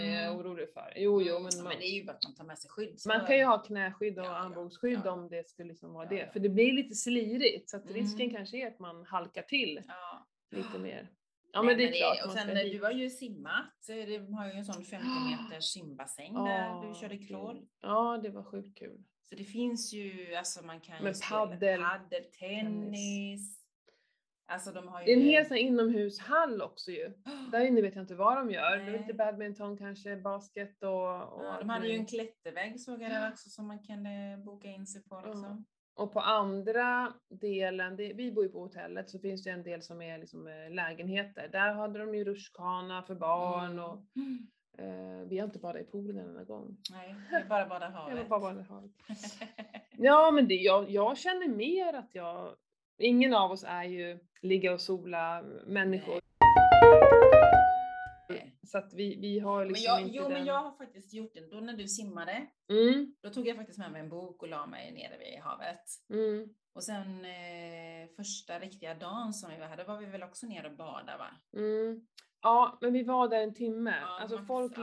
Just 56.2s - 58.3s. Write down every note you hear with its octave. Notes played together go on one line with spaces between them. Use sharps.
A#5
F#5
F5
A#4
D#5
C#5
A#4
C5
D#5
F5
F#5